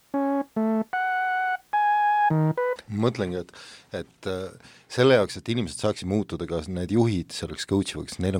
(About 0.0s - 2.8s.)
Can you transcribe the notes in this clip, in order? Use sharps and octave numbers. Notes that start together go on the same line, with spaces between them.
C#4
A3
F#5
G#5
D#3
B4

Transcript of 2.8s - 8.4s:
mõtlengi, et, et äh, selle jaoks, et inimesed saaksid muutuda, ka need juhid selleks coach ivuks, neil